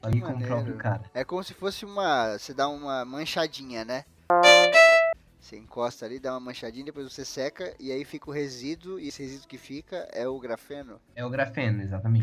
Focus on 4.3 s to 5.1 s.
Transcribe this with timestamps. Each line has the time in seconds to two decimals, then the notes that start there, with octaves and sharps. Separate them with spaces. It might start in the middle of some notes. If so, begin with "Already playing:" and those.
Already playing: F3
4.44 D5
4.74 E5